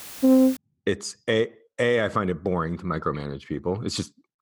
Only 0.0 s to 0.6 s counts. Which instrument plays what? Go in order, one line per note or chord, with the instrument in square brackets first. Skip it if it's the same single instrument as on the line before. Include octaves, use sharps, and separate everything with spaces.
[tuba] C4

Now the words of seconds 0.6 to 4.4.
it's a a i find it boring to micromanage people it's just